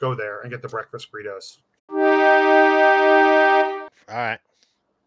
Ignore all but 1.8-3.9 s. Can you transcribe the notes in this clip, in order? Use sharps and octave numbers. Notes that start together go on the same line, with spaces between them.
D#4 G4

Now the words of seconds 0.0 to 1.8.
Go there and get the breakfast burritos.